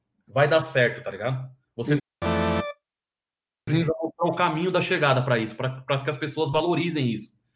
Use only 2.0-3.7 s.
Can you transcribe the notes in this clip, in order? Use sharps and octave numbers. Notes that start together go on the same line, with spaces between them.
F2 E3 A3 D5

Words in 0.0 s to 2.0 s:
vai dar certo, tá ligado? Você uhum.